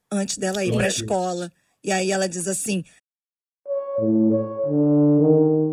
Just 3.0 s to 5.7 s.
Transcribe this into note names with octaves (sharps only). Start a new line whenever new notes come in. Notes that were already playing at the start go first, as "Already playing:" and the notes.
C#5
A2
C#5
D3
D#3